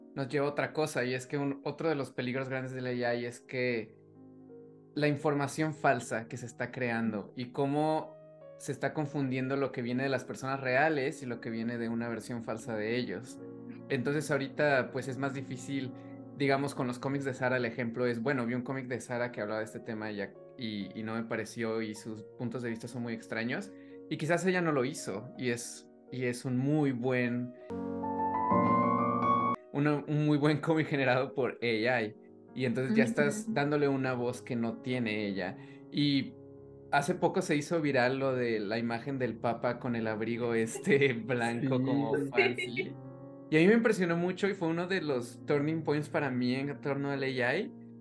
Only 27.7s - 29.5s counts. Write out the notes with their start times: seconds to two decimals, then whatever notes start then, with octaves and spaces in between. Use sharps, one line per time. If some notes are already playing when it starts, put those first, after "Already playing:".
Already playing: F#2 C#3 A#3
28.03 A5
28.19 A5
28.34 B5
28.50 A#2 F#3 B3 D4 C6
28.66 C6
28.83 C#6
28.98 D6
29.22 C#6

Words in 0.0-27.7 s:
nos lleva a otra cosa y es que un- otro de los peligros grandes del AI es que la información falsa que se está creando y cómo se está confundiendo lo que viene de las personas reales y lo que viene de una versión falsa de ellos. Entonces ahorita pues es más difícil, digamos con los cómics de Sara el ejemplo es, bueno, vi un cómic de Sara que hablaba de este tema y, y no me pareció y sus puntos de vista son muy extraños. Y quizás ella no lo hizo y es, y es un muy buen,